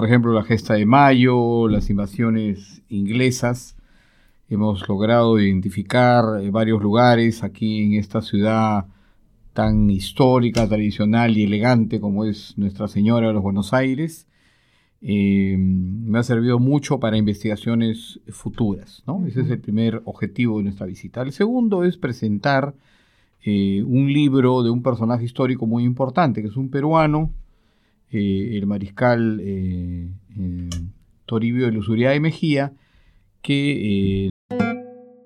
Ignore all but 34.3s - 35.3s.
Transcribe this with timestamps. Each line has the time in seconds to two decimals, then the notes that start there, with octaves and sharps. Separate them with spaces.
34.51 B3
34.60 A#3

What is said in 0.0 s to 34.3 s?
ejemplo, la gesta de Mayo, las invasiones inglesas. Hemos logrado identificar varios lugares aquí en esta ciudad tan histórica, tradicional y elegante como es Nuestra Señora de los Buenos Aires, eh, me ha servido mucho para investigaciones futuras. Ese es el primer objetivo de nuestra visita. El segundo es presentar eh, un libro de un personaje histórico muy importante, que es un peruano, eh, el mariscal Toribio de Lusuriaga y Mejía, que